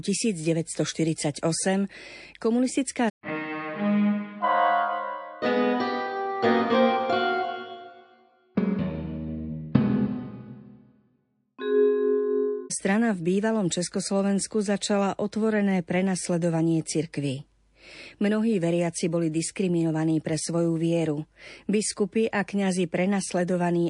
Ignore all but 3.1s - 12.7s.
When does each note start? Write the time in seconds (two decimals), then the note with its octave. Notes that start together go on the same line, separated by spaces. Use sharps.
3.24 D#3
3.76 G#3
4.42 D#4 C5 C#5 F5 F#5 B5
5.42 G#3 B3 B4 D#5
5.80 G4
6.42 F#2 A#3 B3 D#5
6.70 A#3 C5 G5
7.09 F#4 F5
8.57 F#3 G#3
8.78 D#2
9.75 C2 B2 G#3 B3
11.59 C4 F#4 G#4